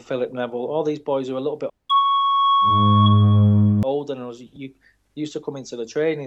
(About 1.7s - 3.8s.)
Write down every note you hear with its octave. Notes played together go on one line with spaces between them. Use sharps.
C#6
G#2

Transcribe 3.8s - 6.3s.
older than us. You used to come into the training,